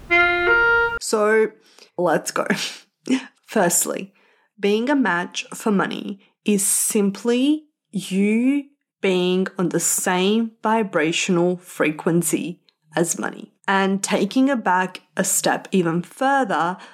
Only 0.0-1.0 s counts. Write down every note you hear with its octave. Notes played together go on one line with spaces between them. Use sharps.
F4
A#4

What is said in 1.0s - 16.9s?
So, let's go. Firstly, being a match for money is simply you being on the same vibrational frequency as money. And taking it back a step even further,